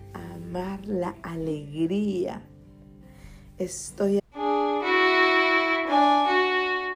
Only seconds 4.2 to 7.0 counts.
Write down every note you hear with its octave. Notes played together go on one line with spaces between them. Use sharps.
D4 G#4
E4 F#4
D4 G#5
F#4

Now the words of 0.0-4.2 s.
a amar la alegría. Estoy